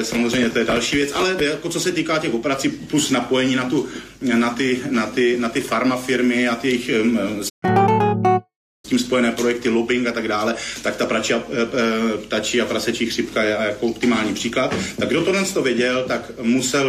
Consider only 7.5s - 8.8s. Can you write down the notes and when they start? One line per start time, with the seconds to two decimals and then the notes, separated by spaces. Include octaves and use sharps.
7.64 A2 F#3 F#4
7.76 G4
7.88 A4
8.00 G#4
8.25 F#4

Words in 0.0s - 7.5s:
samozřejmě to je další věc, ale jako co se týká těch operací plus napojení na, tu, na, ty, na, ty, na ty farmafirmy a těch s